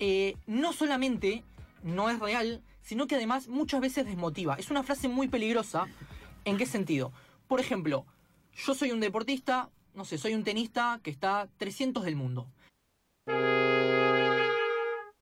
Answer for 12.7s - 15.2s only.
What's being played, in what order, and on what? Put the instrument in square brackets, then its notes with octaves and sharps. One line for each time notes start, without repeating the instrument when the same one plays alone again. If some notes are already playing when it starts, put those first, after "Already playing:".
[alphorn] C3 [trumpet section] G#4 [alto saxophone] A#4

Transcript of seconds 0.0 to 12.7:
no solamente no es real, sino que además muchas veces desmotiva. Es una frase muy peligrosa. ¿En qué sentido? Por ejemplo, yo soy un deportista, no sé, soy un tenista que está 300 del mundo.